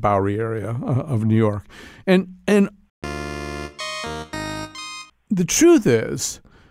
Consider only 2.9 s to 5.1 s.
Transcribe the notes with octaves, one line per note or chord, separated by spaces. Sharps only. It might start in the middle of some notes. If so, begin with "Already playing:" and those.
D2 F4
D#5 C6 C#6
D#2 A#3
G#1 D#4 A#6
C6 D#6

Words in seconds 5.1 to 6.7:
the truth is,